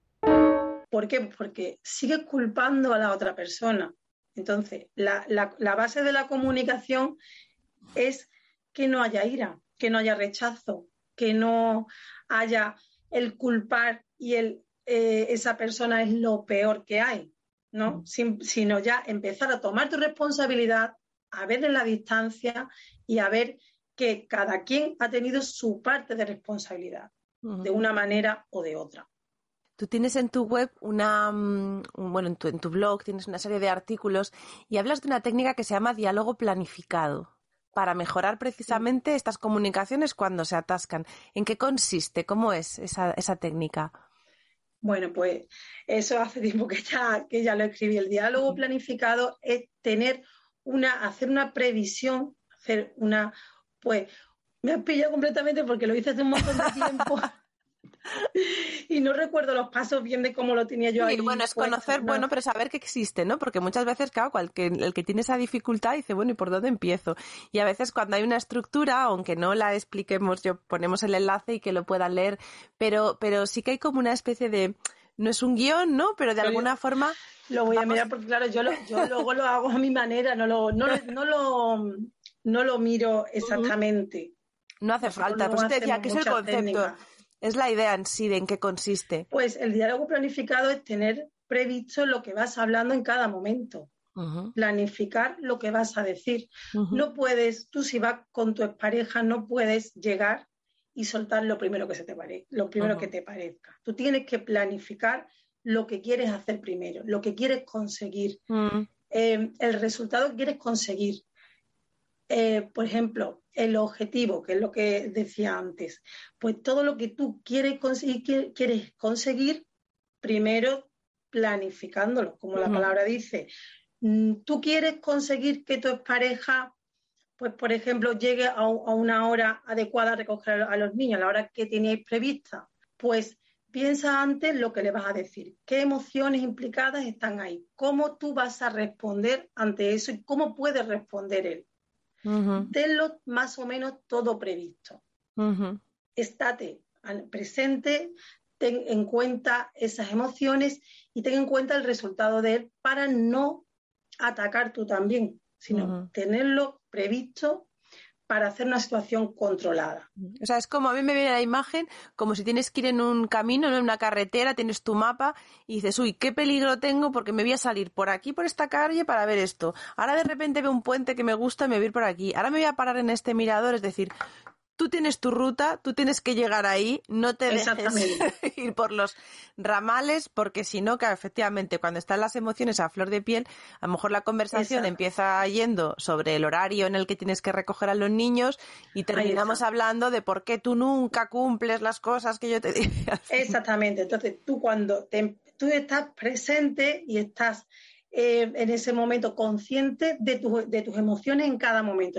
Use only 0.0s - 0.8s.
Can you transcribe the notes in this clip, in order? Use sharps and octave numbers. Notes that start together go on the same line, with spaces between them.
D#4 A4 C#5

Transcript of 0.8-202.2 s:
¿Por qué? Porque sigues culpando a la otra persona. Entonces, la, la, base de la comunicación es que no haya ira, que no haya rechazo, que no haya el culpar y el eh, esa persona es lo peor que hay, ¿no? Mm. sino ya empezar a tomar tu responsabilidad, a ver en la distancia y a ver que cada quien ha tenido su parte de responsabilidad, de una manera o de otra. Tú tienes en tu web una, mm, bueno, en tu, en tu blog tienes una serie de artículos y hablas de una técnica que se llama diálogo planificado para mejorar precisamente estas comunicaciones cuando se atascan. ¿En qué consiste? ¿Cómo es esa, esa técnica? Bueno, pues eso hace tiempo que ya, que ya lo escribí. El diálogo planificado es tener una, hacer una previsión, hacer una, pues, me has pillado completamente porque lo hice hace un montón de tiempo. y no recuerdo los pasos bien de cómo lo tenía yo ahí. bueno, es conocer, bueno, pero saber que existe, ¿no? Porque muchas veces, claro, el que, el que tiene esa dificultad dice, bueno, ¿y por dónde empiezo? Y a veces cuando hay una estructura, aunque no la expliquemos, yo ponemos el enlace y que lo puedan leer, pero, pero sí que hay como una especie de, no es un guion, ¿no? Pero de alguna forma. Lo voy a mirar porque, claro, yo, lo, yo luego lo hago a mi manera, no lo, no, no lo, no lo miro exactamente. No hace falta, pues te decía que es el concepto. Es la idea en sí de en qué consiste. Pues el diálogo planificado es tener previsto lo que vas hablando en cada momento. Planificar lo que vas a decir. No puedes, tú si vas con tu pareja, no puedes llegar y soltar lo primero que se te parezca, lo primero que te parezca. Tú tienes que planificar lo que quieres hacer primero, lo que quieres conseguir, eh, el resultado que quieres conseguir. Eh, por ejemplo, el objetivo, que es lo que decía antes, pues todo lo que tú quieres conseguir, quieres conseguir primero planificándolo, como la palabra dice. Mm, tú quieres conseguir que tu pareja, pues por ejemplo, llegue a, una hora adecuada a recoger a los niños, a la hora que teníais prevista, pues piensa antes lo que le vas a decir, qué emociones implicadas están ahí, cómo tú vas a responder ante eso y cómo puede responder él tenlo más o menos todo previsto. Estate presente, ten en cuenta esas emociones y ten en cuenta el resultado de él para no atacar tú también, sino tenerlo previsto para hacer una situación controlada. O sea, es como a mí me viene la imagen como si tienes que ir en un camino, en una carretera, tienes tu mapa y dices, uy, qué peligro tengo porque me voy a salir por aquí, por esta calle para ver esto. Ahora de repente veo un puente que me gusta y me voy a ir por aquí. Ahora me voy a parar en este mirador, es decir, tú tienes tu ruta, tú tienes que llegar ahí, no te dejes ir por los ramales, porque si no, que efectivamente, cuando están las emociones a flor de piel, a lo mejor la conversación empieza yendo sobre el horario en el que tienes que recoger a los niños y terminamos hablando de por qué tú nunca cumples las cosas que yo te dije. Exactamente. Entonces, tú cuando tú estás presente y estás eh, en ese momento consciente de, de, tus emociones en cada momento.